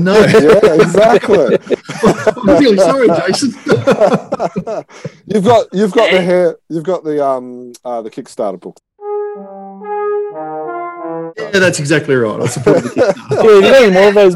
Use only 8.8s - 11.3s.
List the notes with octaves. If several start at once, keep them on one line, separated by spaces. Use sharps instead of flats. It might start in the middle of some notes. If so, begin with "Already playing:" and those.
G#4
G3
G#4
D#3
F4
E3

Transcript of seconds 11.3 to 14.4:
Though. Yeah, that's exactly right. I suppose. yeah, any more of those?